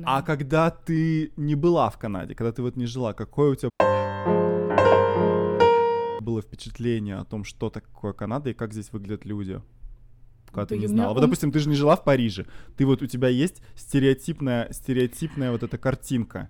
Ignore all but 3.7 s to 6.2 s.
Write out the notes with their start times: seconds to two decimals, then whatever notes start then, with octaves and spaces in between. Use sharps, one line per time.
3.80 G2 C5
4.26 F3 G#3
4.70 G2
4.78 C5
4.85 A#4
4.92 C5
5.16 F3 G#3
5.60 A#4